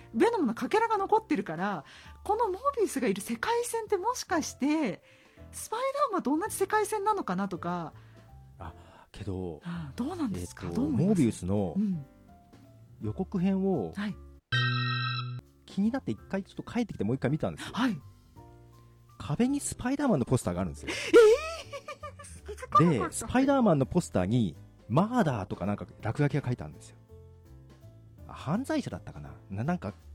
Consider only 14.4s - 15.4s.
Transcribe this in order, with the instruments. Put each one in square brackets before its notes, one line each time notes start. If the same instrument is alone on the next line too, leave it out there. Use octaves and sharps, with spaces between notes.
[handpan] B2 [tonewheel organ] E6 [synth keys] G6 A#6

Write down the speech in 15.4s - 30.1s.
気になって一回ちょっと帰ってきてもう一回見たんですよ。はい壁にスパイダーマンのポスターがあるんですよ。気づかなかったでスパイダーマンのポスターにマーダーとかなんか落書きが書いてあるんですよ。あ犯罪者だったかな？ななんか